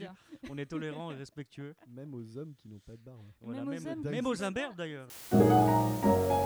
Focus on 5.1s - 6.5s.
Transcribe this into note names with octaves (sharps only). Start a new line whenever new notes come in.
A#1 G#2 F#3 A#3 F#4
G#4
F#5
G#5
A#5
F#1 F#2 F#3 A#3 C#4 A#5
G#5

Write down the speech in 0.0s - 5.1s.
bien On est tolérant et respectueux. Même aux hommes qui n'ont pas de barbe. Voilà, Même aux hommes même aux imberbes d'ailleurs.